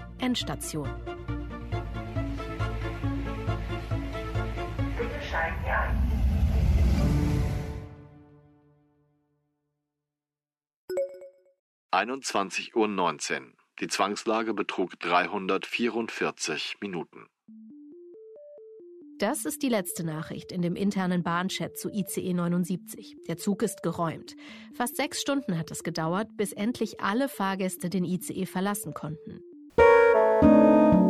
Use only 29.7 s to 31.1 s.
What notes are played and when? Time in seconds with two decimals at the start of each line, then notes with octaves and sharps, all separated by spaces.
29.78 A#4 B4 C#5
30.14 A3
30.42 A3 C4 D4 D#4
30.92 F#3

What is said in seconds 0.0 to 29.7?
Endstation. Einundzwanzig Uhr neunzehn. Die Zwangslage betrug 344 Minuten. Das ist die letzte Nachricht in dem internen Bahnchat zu ICE 79. Der Zug ist geräumt. Fast sechs Stunden hat es gedauert, bis endlich alle Fahrgäste den ICE verlassen konnten.